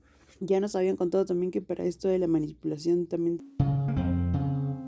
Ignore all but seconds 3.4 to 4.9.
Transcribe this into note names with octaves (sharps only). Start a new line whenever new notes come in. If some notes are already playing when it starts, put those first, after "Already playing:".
Already playing: C#4
C#3
A#3
F2 C4
C#3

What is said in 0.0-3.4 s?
ya nos habían contado también que para esto de la manipulación también